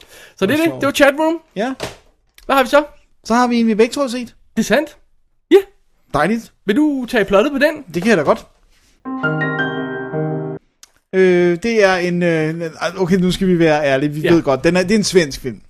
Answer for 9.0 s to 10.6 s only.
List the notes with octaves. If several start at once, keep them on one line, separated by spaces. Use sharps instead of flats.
C4
D#3 F6
C4 A#6
C3 G6
C3
C3
D#3
C3